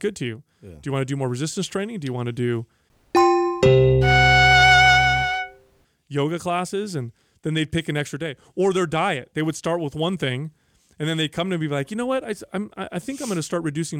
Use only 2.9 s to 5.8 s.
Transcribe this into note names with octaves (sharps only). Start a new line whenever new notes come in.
F4 G5 C6
C2 C4 G4 C5
F#5